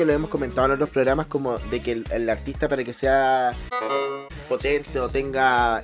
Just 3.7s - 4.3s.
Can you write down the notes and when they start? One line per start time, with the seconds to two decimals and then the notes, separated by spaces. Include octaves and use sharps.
3.72 B3
3.81 A2
3.89 C#3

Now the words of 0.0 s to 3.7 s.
que lo hemos comentado en otros programas, como de que el, el artista para que sea